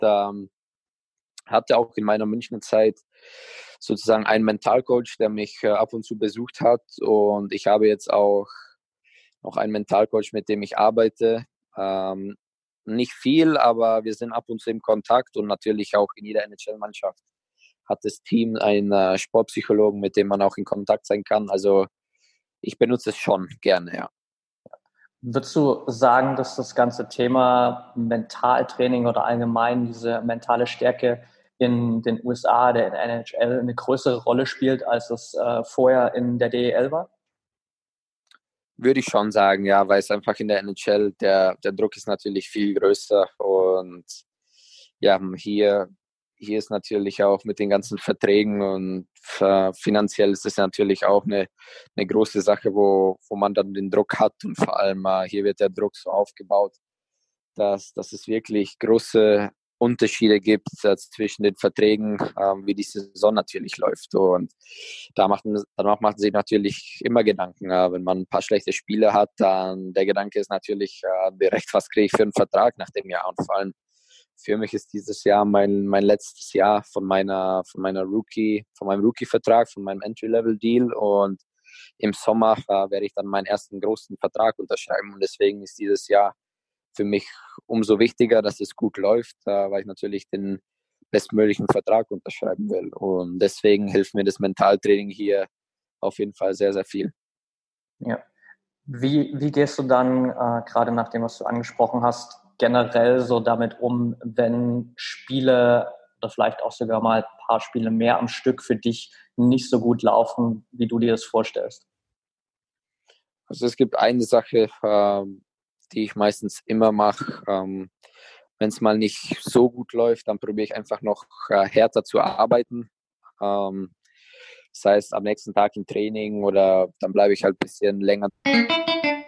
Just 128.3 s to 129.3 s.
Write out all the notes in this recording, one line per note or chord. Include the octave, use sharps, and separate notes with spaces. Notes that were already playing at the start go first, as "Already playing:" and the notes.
C#4
A#3
E4
E4
D4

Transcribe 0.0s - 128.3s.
Ähm, hatte auch in meiner Münchner Zeit sozusagen einen Mentalcoach, der mich äh, ab und zu besucht hat. Und ich habe jetzt auch noch einen Mentalcoach, mit dem ich arbeite. Ähm, nicht viel, aber wir sind ab und zu im Kontakt und natürlich auch in jeder NHL-Mannschaft hat das Team einen äh, Sportpsychologen, mit dem man auch in Kontakt sein kann. Also ich benutze es schon gerne, ja. Würdest du sagen, dass das ganze Thema Mentaltraining oder allgemein diese mentale Stärke in den USA, der NHL, eine größere Rolle spielt, als es äh, vorher in der DEL war? Würde ich schon sagen, ja, weil es einfach in der NHL, der, der Druck ist natürlich viel größer und ja, hier, hier ist natürlich auch mit den ganzen Verträgen und äh, finanziell ist es natürlich auch eine, eine große Sache, wo, wo man dann den Druck hat und vor allem äh, hier wird der Druck so aufgebaut, dass, dass es wirklich große Unterschiede gibt äh, zwischen den Verträgen, ähm, wie die Saison natürlich läuft. Und da macht danach macht man sich natürlich immer Gedanken. Äh, wenn man ein paar schlechte Spiele hat, dann der Gedanke ist natürlich äh, direkt, was kriege ich für einen Vertrag nach dem Jahr? Und vor allem für mich ist dieses Jahr mein, mein letztes Jahr von meiner, von meiner Rookie, von meinem Rookie-Vertrag, von meinem Entry-Level-Deal und im Sommer äh, werde ich dann meinen ersten großen Vertrag unterschreiben und deswegen ist dieses Jahr für mich umso wichtiger, dass es gut läuft, äh, weil ich natürlich den bestmöglichen Vertrag unterschreiben will. Und deswegen hilft mir das Mentaltraining hier auf jeden Fall sehr, sehr viel. Ja. Wie, wie gehst du dann, äh, gerade nach dem, was du angesprochen hast, generell so damit um, wenn Spiele oder vielleicht auch sogar mal ein paar Spiele mehr am Stück für dich nicht so gut laufen, wie du dir das vorstellst? Also es gibt eine Sache, ähm, die ich meistens immer mache. Ähm, Wenn es mal nicht so gut läuft, dann probiere ich einfach noch äh, härter zu arbeiten. Ähm, das heißt, am nächsten Tag im Training oder dann bleibe ich halt ein bisschen länger